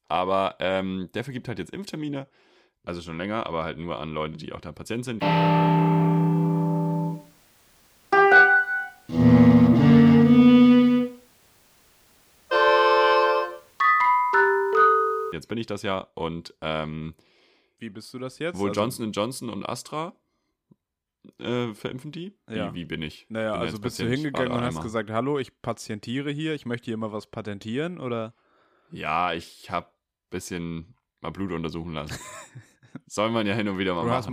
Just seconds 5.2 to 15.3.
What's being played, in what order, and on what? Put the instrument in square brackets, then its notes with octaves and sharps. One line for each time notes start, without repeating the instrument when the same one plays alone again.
[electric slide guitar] E3 G3 D4
[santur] G4
F#5
[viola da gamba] E2 A#2
F#2 D3 A#3
B3
[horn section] F4 A4 C5 D5
[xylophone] C#6 D#6 A6 B6
B5 C7
G4 A#5 E6 F#6 A6
A4 D#6 F#6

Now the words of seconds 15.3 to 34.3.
Jetzt bin ich das ja. Und ähm, Wie bist du das jetzt? wohl Also- Johnson Johnson und Astra äh, verimpfen die? Ja. Wie, wie bin ich? Naja, Bin also bist du Patient, hingegangen war und hast einmal. gesagt, hallo, ich patientiere hier, ich möchte hier mal was patentieren oder? Ja, ich habe bisschen mal Blut untersuchen lassen. soll man ja hin und wieder mal Du hast machen.